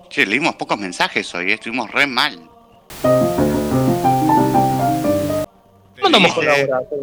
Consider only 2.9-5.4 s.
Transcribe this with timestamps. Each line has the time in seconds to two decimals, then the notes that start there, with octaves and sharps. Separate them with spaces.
3.04 C3 D#5
3.21 F3
3.38 D2
3.54 D2
3.71 C3
3.87 F3
4.04 C3 G5
4.21 D#3
4.29 A5
4.37 C2
4.54 C2 G5
4.70 C3
4.79 F5
4.87 D#3
5.04 G2 D5
5.21 D3
5.29 D#5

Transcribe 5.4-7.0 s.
Esto.